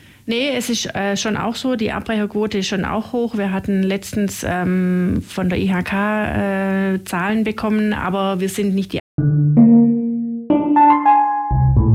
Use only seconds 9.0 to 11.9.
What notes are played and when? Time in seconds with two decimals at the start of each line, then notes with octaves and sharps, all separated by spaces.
9.18 D3
9.57 A#3
10.50 D4
10.76 A5
10.90 C6
11.06 G#5
11.51 C2
11.77 A2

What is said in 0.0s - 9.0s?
Nee, es ist äh, schon auch so, die Abbrecherquote ist schon auch hoch. Wir hatten letztens ähm, von der IHK äh, Zahlen bekommen, aber wir sind nicht die